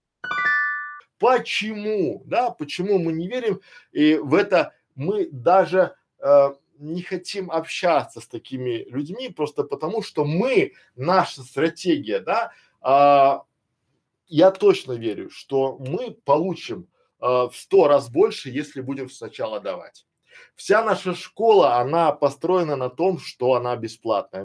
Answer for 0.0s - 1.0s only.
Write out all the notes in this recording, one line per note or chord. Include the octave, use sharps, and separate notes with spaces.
F#6
D6
B6
A6